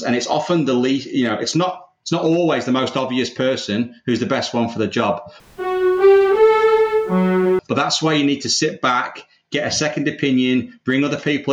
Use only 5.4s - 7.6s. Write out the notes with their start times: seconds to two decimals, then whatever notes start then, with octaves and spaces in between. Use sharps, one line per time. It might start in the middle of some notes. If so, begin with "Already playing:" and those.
5.59 F#4
5.99 G4
6.36 A4
7.10 F#3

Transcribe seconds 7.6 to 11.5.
But that's why you need to sit back, get a second opinion, bring other people